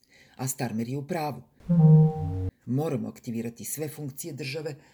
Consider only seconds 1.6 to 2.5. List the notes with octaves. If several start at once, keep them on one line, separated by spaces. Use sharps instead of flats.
F3
D#3
F#2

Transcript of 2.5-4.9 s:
Moramo aktivirati sve funkcije države